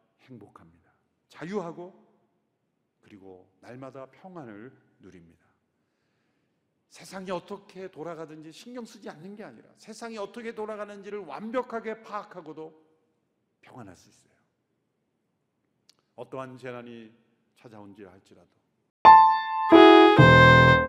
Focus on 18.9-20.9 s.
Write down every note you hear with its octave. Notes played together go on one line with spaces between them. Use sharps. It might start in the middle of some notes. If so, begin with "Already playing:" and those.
A5 C6
E4 F#4 G#4
E1 C5